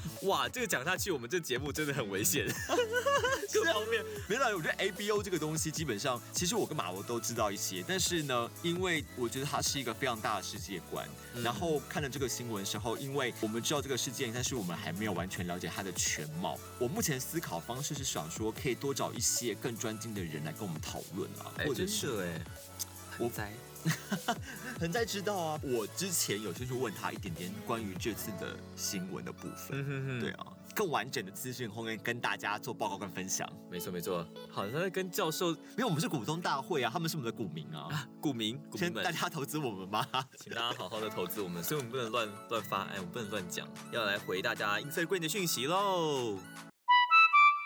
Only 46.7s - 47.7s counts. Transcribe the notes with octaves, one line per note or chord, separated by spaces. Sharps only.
B5
E6
D6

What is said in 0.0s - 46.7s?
哇，这个讲下去，我们这节目真的很危险。各方面，没有，我觉得 A B O 这个东西基本上，其实我跟马罗都知道一些，但是呢，因为我觉得它是一个非常大的世界观，然后看了这个新闻时候，因为我们知道这个事件，但是我们还没有完全了解它的全貌。我目前思考方式是想说，可以多找一些更专精的人来跟我们讨论啊，或者是哎，我在。很在知道啊，我之前有先去问他一点点关于这次的新闻的部分，对啊，更完整的资讯后面跟大家做报告跟分享。没错没错，好像在跟教授，因为我们是股东大会啊，他们是我们的股民啊，股民，先大家投资我们吧，请大家好好的投资我们，所以我们不能乱乱发，哎，我们不能乱讲，要来回大家 Instagram 的讯息喽。